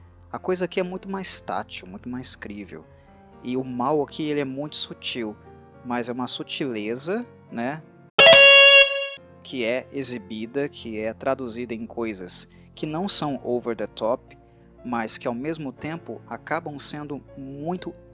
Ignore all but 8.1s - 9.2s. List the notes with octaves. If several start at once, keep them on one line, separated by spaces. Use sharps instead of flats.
C#5
E5
C#5